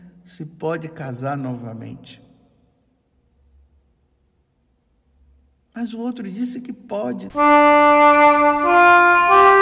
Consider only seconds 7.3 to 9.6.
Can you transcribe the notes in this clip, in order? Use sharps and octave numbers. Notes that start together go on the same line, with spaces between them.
D4
F4
G4